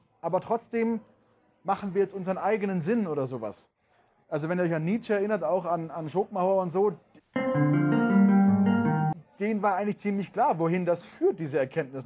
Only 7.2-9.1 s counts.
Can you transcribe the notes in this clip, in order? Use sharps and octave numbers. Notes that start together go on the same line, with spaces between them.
C4
D3
F3
A#3
G3
G3
G#2
A#3
D#3